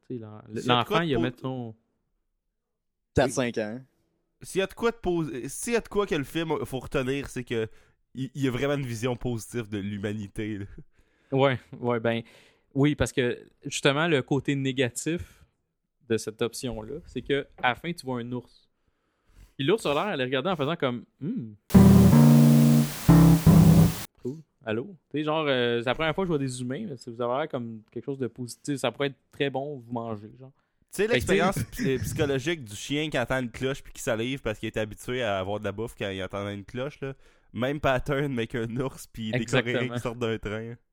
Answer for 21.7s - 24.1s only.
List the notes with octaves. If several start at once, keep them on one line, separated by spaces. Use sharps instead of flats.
F2 B2 E3 G3
D3 A#3
C2 E3 D4
D#1 G#1 G2 E3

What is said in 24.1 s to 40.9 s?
cool, allô. Tu sais, genre, euh, c'est la première fois que je vois des humains, mais ça vous avez l'air comme quelque chose de positif. Ça pourrait être très bon, vous manger, genre. Tu sais l'expérience psy- psychologique du chien qui entend une cloche puis qui salive parce qu'il est habitué à avoir de la bouffe quand il entend une cloche là. Même pattern mais qu'un ours puis des coréens qui sortent d'un train.